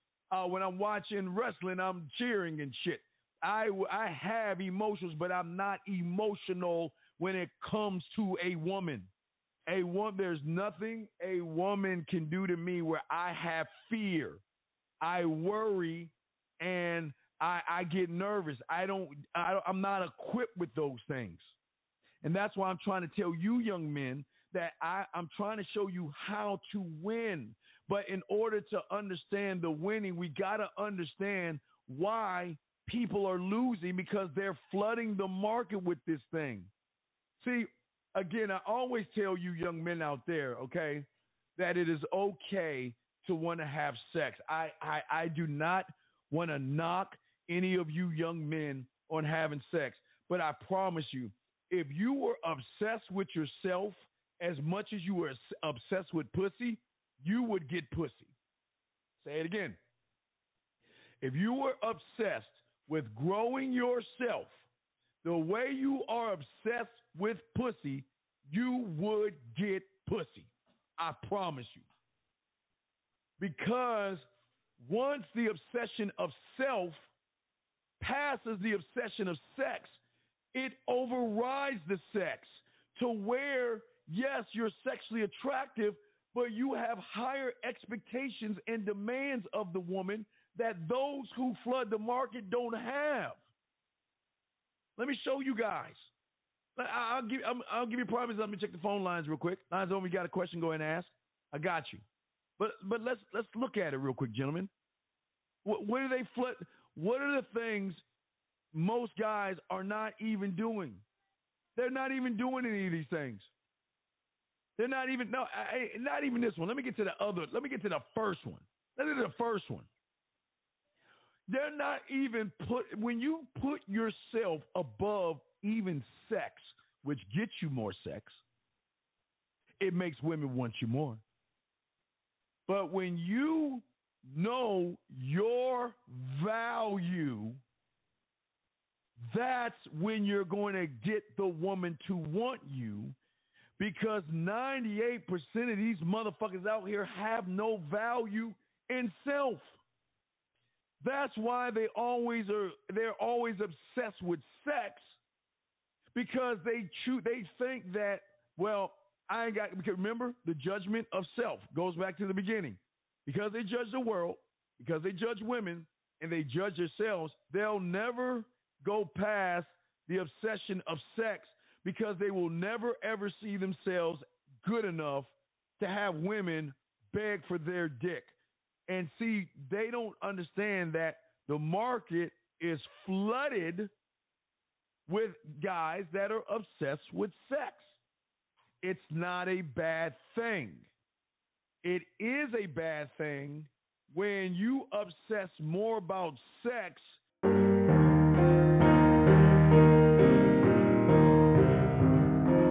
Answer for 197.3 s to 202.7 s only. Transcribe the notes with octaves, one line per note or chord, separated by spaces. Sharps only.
G2 G3 A#3 G4 A#4
D#2 D#3 A#3
D#3 C4 F4
D#2 D#3 A#3 D#4 A#4
D#2 D#3 G3
D#3 A#3 D#4 A#4
C3 G3 A#3 D#4
A#2 G3 D#4
D#2 D#3 A#3 D#4 A#4
C2 C3 G3
C2 C3 D#3
F2 F3 D#4